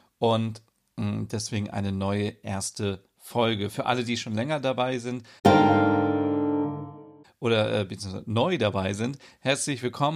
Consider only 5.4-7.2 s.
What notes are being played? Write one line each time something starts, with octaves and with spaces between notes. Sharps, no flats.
G#2 D3 A#3 C5 F5 G5